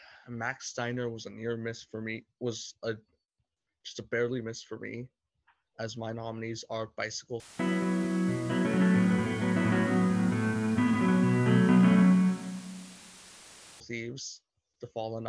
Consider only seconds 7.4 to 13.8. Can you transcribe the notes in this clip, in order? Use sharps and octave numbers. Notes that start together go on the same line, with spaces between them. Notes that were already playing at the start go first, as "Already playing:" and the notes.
F#3 B3 E4
F#3
F#3
B2
F#3 B3 E4
A3 C#4
F#3
A3 C#4
A2 B3
B3
A2
A3
F#3 B3
B3 E4
A2
C#4 F#4
F#3 B3
A2
A2 A3
A2
A2 B3
B3
F#3
B3
B2 B3
F#3 A3
F#3 B3
A3 C#4
F#3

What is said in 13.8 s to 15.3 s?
Thieves, The Fallen